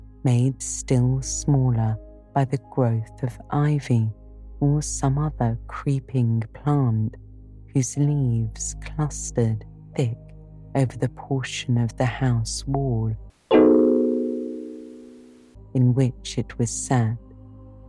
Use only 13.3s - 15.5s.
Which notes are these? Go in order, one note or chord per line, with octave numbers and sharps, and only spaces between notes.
B3 D#4 F#4 G#4 A4 C5